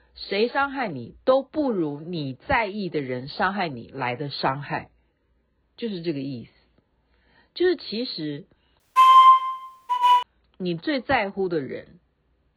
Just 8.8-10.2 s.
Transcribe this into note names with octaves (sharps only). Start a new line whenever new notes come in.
C6
B5
B5